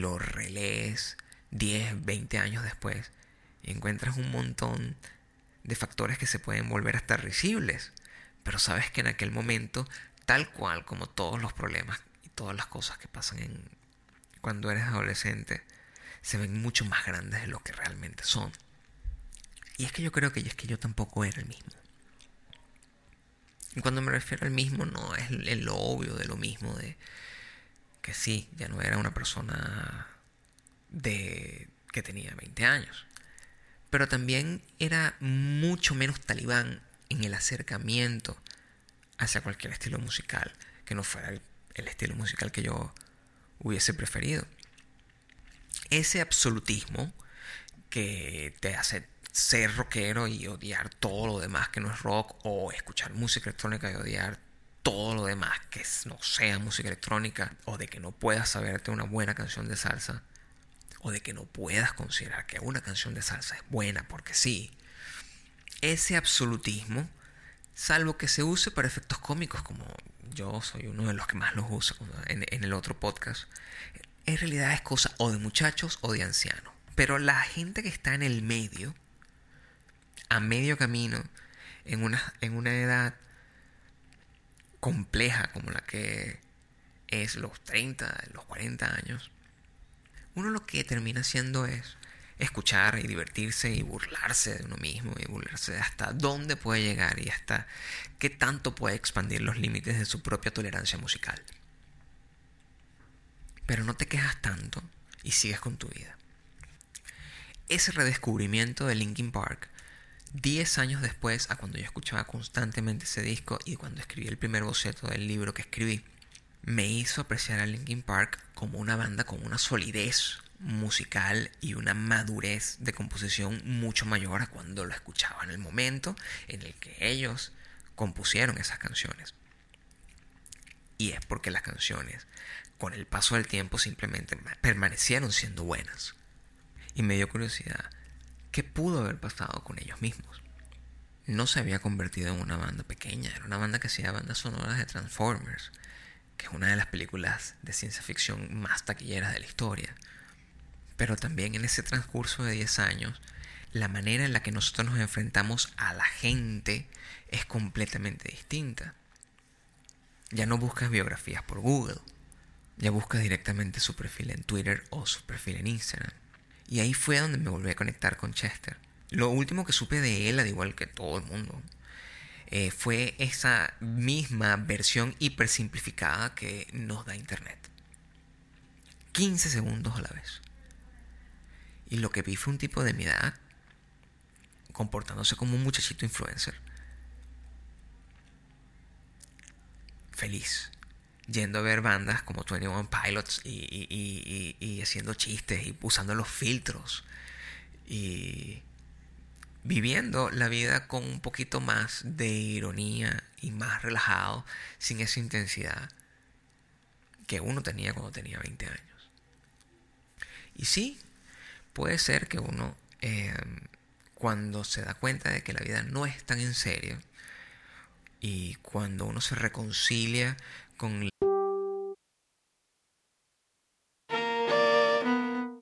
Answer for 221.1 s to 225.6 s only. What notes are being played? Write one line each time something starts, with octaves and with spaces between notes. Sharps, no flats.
G4
A#3 A#4
D5
B3